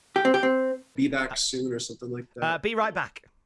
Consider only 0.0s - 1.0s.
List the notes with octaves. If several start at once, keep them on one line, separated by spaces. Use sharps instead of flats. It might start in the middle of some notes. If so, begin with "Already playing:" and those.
G4
C4
G4
C4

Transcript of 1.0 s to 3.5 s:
Be back soon or something like that? Uh, be right back.